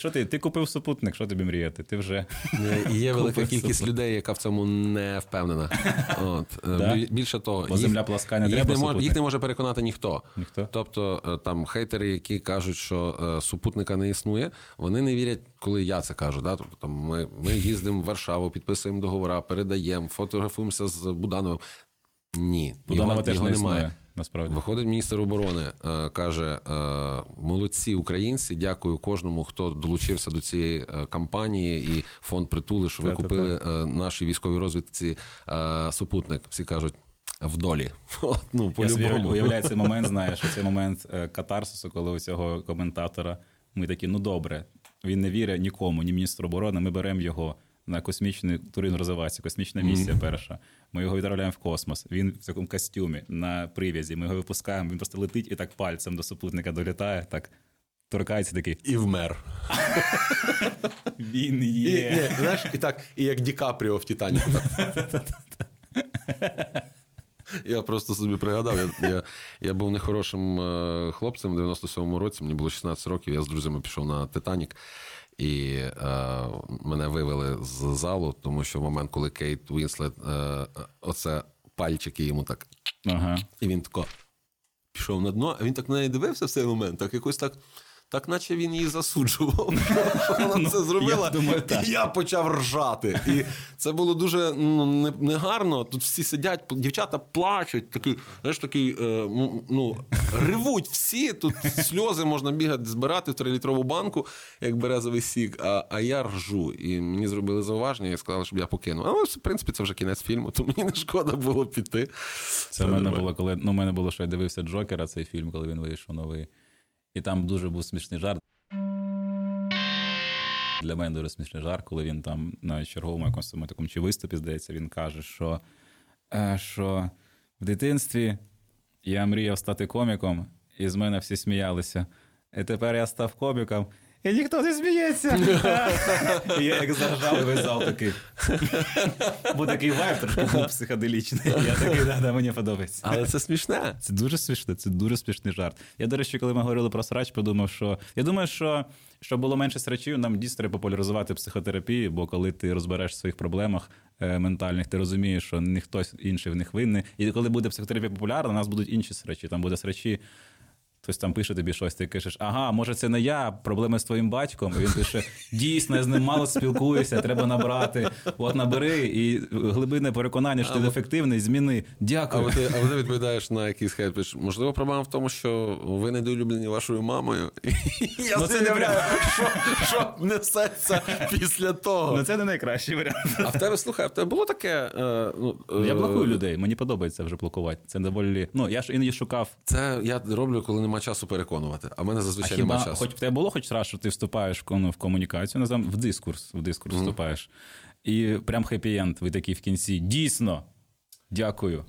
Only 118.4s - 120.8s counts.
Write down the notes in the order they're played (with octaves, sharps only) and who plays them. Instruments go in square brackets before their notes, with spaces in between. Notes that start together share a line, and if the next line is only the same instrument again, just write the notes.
[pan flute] G3
[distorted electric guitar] F#4 C5